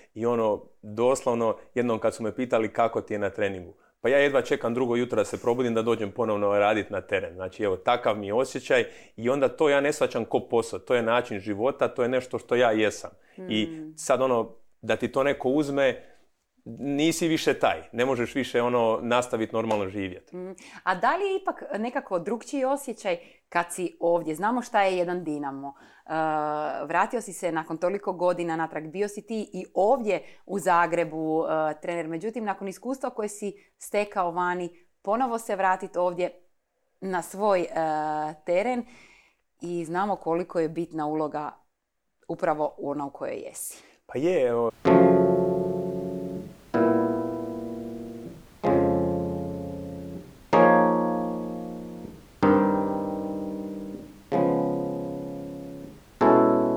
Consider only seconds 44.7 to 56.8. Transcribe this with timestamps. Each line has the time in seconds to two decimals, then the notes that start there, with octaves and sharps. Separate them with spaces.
44.85 F#2 C#3 F3 A3
46.74 A#2 G3 B3 E4
48.64 F2 C#3 F3 G#3
50.53 F3 A#3 D#4 G#4 C#5
52.43 G2 D#3 G3 C4 D#4
54.32 C#3 F3 G#3 B3
56.21 B2 G#3 C#4 E4 A4